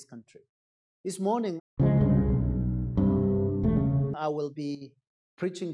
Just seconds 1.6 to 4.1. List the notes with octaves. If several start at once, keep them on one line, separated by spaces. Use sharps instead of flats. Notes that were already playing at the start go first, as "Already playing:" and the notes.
C#3 F3 G#3
C2 G2 C#3
B1
G2 C3
E1 A3
C#3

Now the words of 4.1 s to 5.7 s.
I will be preaching